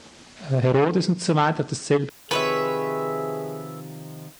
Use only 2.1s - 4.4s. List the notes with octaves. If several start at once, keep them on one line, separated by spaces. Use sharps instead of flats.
C3 D#3 F3 G#4 B4 C#5 E5